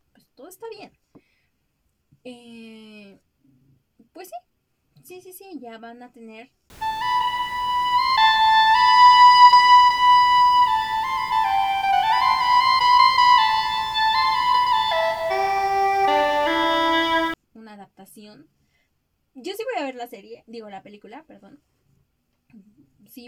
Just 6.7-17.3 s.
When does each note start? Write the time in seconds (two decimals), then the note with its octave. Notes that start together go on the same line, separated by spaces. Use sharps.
6.81 A5
7.01 B5
7.20 B5
7.98 C6
8.17 A5
8.74 B5
9.52 B5
9.90 B5
10.67 A5
11.03 C6
11.17 B5
11.32 A5
11.44 G5
11.83 G5
11.92 F#5
12.03 A5
12.12 B5
12.21 C6
12.41 B5
12.60 C6
12.80 B5
12.99 C6
13.18 B5
13.38 A5
14.15 C6
14.35 B5
14.54 B5
14.66 B5
14.73 A5
14.92 E5
15.30 G4
16.07 D4
16.47 E4